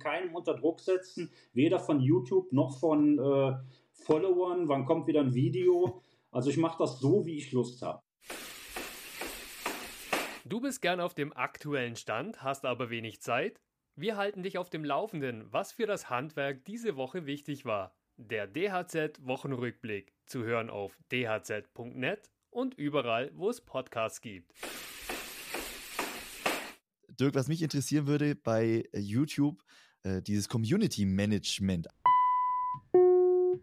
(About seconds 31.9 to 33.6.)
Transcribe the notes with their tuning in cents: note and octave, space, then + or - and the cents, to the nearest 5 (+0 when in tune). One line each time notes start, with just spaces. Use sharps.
B5 +20
F#4 -35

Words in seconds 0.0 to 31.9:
keinem unter Druck setzen, weder von YouTube noch von äh, Followern, wann kommt wieder ein Video. Also ich mache das so, wie ich Lust habe. Du bist gern auf dem aktuellen Stand, hast aber wenig Zeit? Wir halten dich auf dem Laufenden, was für das Handwerk diese Woche wichtig war. Der DHZ-Wochenrückblick zu hören auf dhz.net und überall, wo es Podcasts gibt. Dirk, was mich interessieren würde bei YouTube, äh, dieses Community Management.